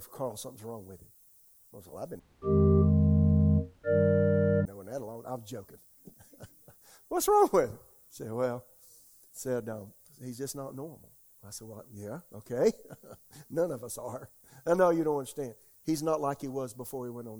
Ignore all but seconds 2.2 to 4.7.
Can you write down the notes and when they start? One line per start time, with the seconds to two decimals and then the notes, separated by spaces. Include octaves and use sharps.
2.44 F2 D#3 G#3 G4
3.85 G2 D#3 G3 A#4 D5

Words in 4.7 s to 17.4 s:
knowing that a long. I was joking. What's wrong with him? I said, well, said um, he's just not normal. I said, well, yeah, okay. None of us are. I know you don't understand. He's not like he was before he went on